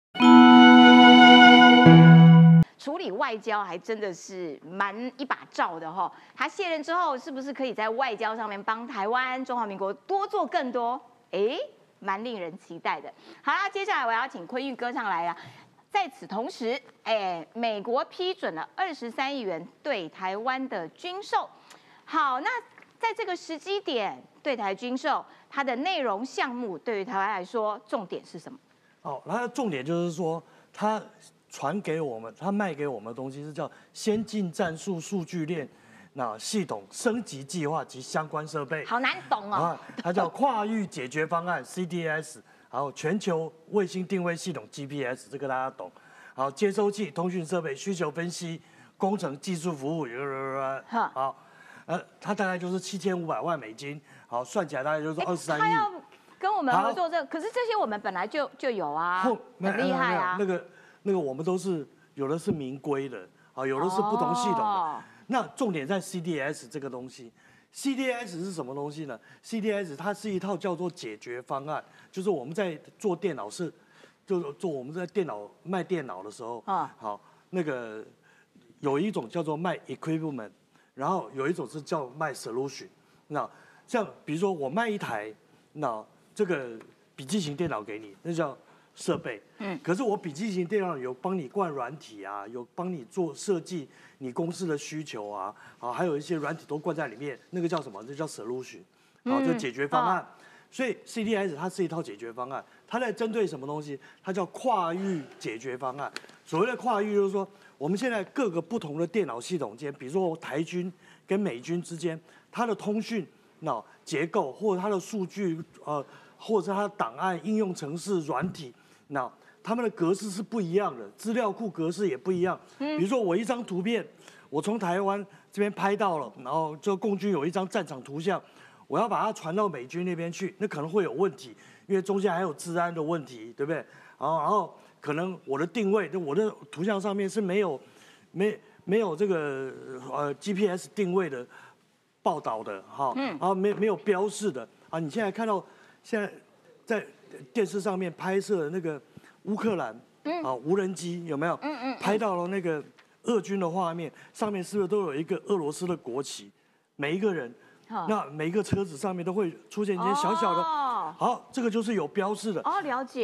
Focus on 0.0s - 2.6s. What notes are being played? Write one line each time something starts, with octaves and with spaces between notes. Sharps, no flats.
B3 E4 B4 F#5 A5
E3